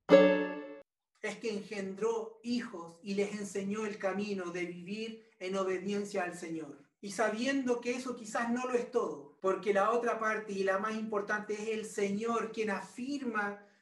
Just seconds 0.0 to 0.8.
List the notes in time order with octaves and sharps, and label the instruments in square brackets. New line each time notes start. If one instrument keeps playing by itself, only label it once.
[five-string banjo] F#3 D4 A4 C#5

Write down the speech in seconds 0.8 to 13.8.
es que engendró hijos y les enseñó el camino de vivir en obediencia al Señor. Y sabiendo que eso quizás no lo es todo, porque la otra parte y la más importante es el Señor quien afirma